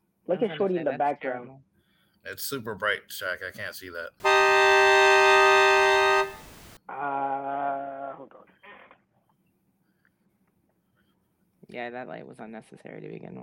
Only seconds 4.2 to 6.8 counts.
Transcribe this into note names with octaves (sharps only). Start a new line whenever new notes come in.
G4 D#5 A5 A#5 C6 D#6